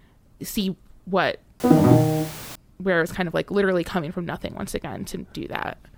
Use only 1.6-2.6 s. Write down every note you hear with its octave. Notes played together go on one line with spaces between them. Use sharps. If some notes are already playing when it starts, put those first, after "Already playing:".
B3
D#3
G2
B2
D#3